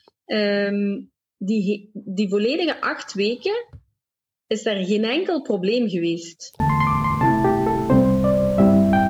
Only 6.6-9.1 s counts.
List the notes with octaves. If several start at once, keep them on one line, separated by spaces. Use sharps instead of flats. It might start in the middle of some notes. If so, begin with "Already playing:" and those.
Already playing: E2 D3 A3 A5
C6
C6
D6
C6
C3 A3 E4 A5
G4
A4
C2 C3 G3 C4 C5
D5
G2 G3 C4 E4 E5
G5